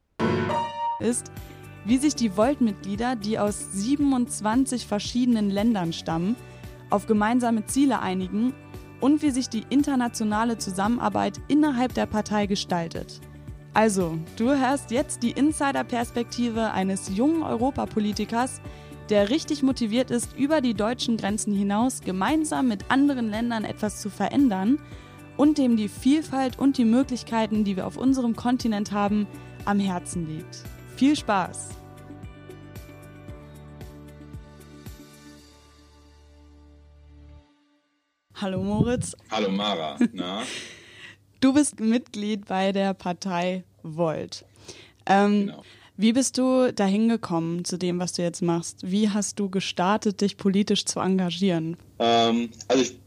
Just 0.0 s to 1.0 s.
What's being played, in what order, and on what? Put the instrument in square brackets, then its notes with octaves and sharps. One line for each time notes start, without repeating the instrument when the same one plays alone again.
[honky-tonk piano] G2 A#2 D3 E3 F#3 A3
D5 A#5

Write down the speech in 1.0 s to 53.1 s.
ist, wie sich die Volt-Mitglieder, die aus 27 verschiedenen Ländern stammen, auf gemeinsame Ziele einigen und wie sich die internationale Zusammenarbeit innerhalb der Partei gestaltet. Also, du hörst jetzt die Insider-Perspektive eines jungen Europapolitikers, der richtig motiviert ist, über die deutschen Grenzen hinaus gemeinsam mit anderen Ländern etwas zu verändern und dem die Vielfalt und die Möglichkeiten, die wir auf unserem Kontinent haben, am Herzen liegt. Viel Spaß! Hallo Moritz. Hallo Mara. Na? Du bist Mitglied bei der Partei Volt. Ähm, genau. Wie bist du dahin gekommen zu dem, was du jetzt machst? Wie hast du gestartet, dich politisch zu engagieren? Ähm, also ich